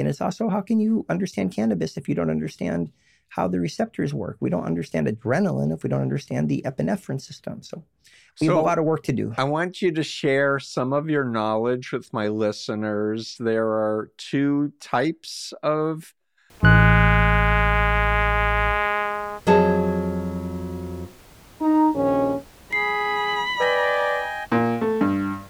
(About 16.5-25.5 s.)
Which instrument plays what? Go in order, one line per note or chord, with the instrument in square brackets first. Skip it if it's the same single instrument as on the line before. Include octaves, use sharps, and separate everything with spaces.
[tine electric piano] A1 F#6 [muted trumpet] G#3
[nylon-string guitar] F2 F#3 F#4 G#4 D#5 A5
[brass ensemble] D#4 A#5
A#1 D#2 C#4
[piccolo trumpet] G#4 [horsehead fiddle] B5 [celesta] C7
[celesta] B4 A#6 [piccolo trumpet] D5 [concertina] D#5 G5 G#5
[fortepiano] A#2
A3
G2